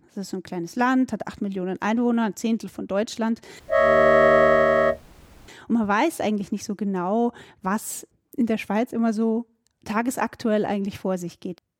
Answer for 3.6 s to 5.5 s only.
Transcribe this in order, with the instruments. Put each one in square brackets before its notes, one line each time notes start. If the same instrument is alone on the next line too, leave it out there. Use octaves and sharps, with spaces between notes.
[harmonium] D#2 C#5 D#5 E5